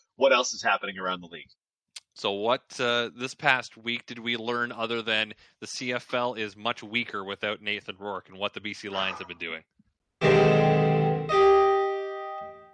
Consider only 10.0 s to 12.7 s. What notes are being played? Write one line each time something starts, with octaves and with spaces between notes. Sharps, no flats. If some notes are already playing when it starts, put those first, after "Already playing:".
B1 D3 D#3 G#3 C4 G4
G4 D#5